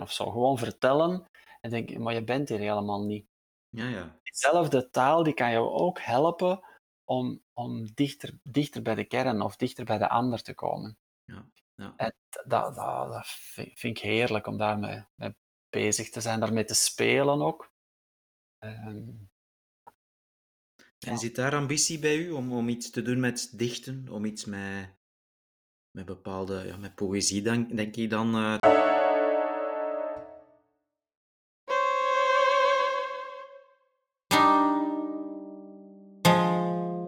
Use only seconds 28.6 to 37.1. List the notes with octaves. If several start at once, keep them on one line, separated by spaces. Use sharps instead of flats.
D4 D#4 A4 C#5 E5 F#5
C5 C#5
G3 D4 D#4
F3 G#3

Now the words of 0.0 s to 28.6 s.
of zo. Gewoon vertellen en denken, maar je bent hier helemaal niet. Ja, ja. Diezelfde taal die kan jou ook helpen om, om dichter, dichter bij de kern of dichter bij de ander te komen. Ja, ja. En dat, dat, dat vind ik heerlijk om daarmee mee bezig te zijn, daarmee te spelen ook. Um, en zit daar ambitie bij u om, om iets te doen met dichten, om iets met, met bepaalde, ja, met poëzie denk, denk je dan uh,